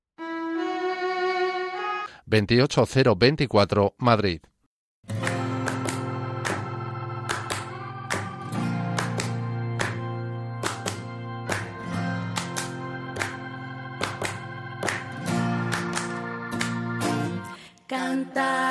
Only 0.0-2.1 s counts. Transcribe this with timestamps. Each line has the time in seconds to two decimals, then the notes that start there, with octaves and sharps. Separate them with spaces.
0.19 E4
0.58 F#4
1.74 G#4